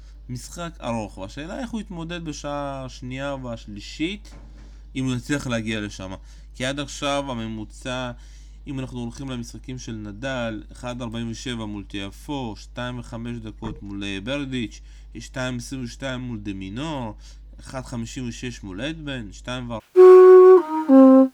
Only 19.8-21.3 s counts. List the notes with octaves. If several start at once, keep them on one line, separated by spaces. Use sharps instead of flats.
F#4
D#4
C4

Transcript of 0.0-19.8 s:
משחק ארוך, והשאלה איך הוא יתמודד בשעה השנייה והשלישית, אם הוא יצליח להגיע לשם. כי עד עכשיו הממוצע, אם אנחנו הולכים למשחקים של נדל, 1.47 מול טיאפו, 2.5 דקות מול אה, ברדיץ', 2.22 מול דמינור, 1.56 מול אדבן, 2.4